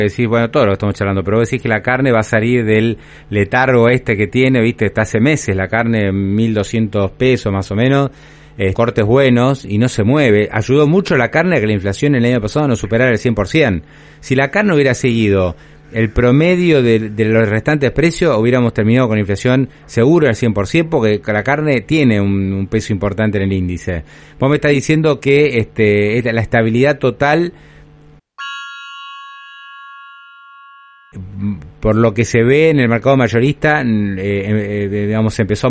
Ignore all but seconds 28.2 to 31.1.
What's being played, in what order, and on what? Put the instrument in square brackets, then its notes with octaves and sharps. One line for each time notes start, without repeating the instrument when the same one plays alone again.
[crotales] C#6 F6 G#6 F7 F#7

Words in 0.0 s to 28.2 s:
decís, bueno, todo lo estamos charlando, pero vos decís que la carne va a salir del letargo este que tiene, viste, está hace meses, la carne 1.200 pesos más o menos, eh, cortes buenos y no se mueve. Ayudó mucho la carne a que la inflación el año pasado no superara el 100%. Si la carne hubiera seguido el promedio de, los restantes precios, hubiéramos terminado con inflación seguro al 100%, porque la carne tiene un, peso importante en el índice. Vos me estás diciendo que este, la estabilidad total,